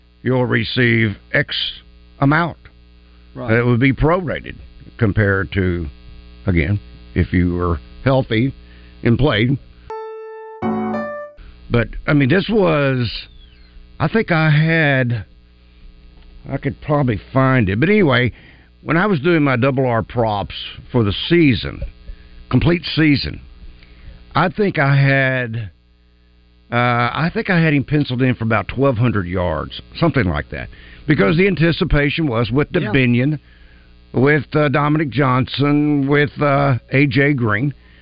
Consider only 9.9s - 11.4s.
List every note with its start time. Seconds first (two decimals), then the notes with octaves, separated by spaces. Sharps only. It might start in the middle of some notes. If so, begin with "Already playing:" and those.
Already playing: A4 A5
10.62 A1 A2 A3 F#4 F#5
10.94 D5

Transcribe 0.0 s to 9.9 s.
you'll receive X amount. Right. It would be prorated compared to, again, if you were healthy and played.